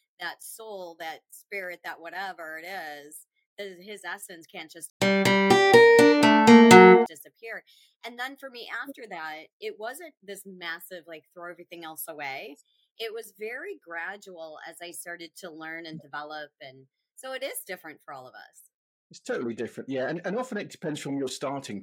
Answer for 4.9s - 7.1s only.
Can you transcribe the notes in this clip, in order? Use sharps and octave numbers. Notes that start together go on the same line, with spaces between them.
G3
G3
G4
A#4
D4
A3
A#3
F#3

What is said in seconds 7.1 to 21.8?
disappear. And then for me after that, it wasn't this massive, like throw everything else away. It was very gradual as I started to learn and develop. And so it is different for all of us. It's totally different. Yeah. And, and often it depends from your starting